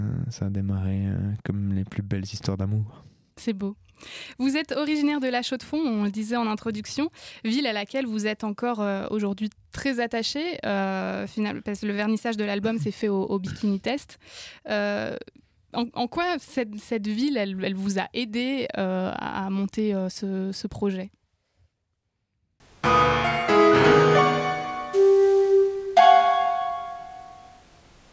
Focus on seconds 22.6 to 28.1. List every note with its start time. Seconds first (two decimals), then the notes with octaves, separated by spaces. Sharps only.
22.84 D2 A#2 B4 F5 D#6
23.24 F5 C#7
23.48 G#3 E4 G#4 E5
23.72 G1 F#2 C3 F#6
23.84 D#3 B3 G#4
24.15 D5 F#5 C#6
24.94 G4
25.97 F5 F#5 G#5 C#6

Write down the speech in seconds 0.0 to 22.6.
ça a démarré comme les plus belles histoires d'amour. C'est beau. Vous êtes originaire de La Chaux-de-Fonds, on le disait en introduction, ville à laquelle vous êtes encore euh, aujourd'hui très attaché. Euh, parce que le vernissage de l'album s'est fait au, Bikini Test. Euh, en, quoi cette, ville, elle, vous a aidé à monter ce, ce projet?